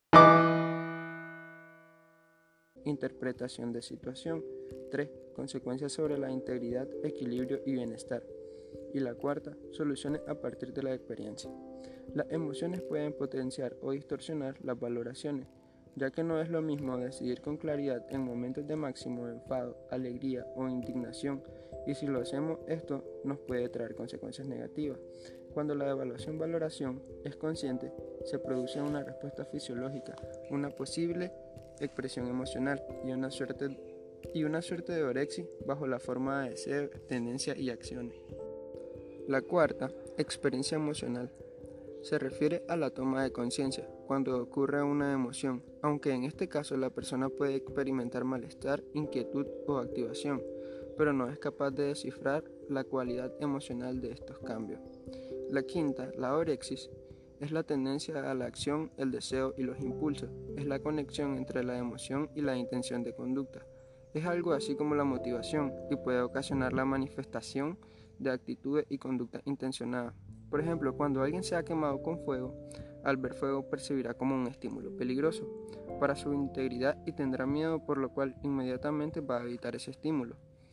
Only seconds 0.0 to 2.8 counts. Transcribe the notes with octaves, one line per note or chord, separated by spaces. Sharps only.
E3 D#5 D6